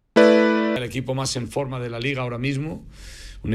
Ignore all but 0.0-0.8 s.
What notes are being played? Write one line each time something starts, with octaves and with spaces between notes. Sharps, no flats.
A3 E4 B4 D5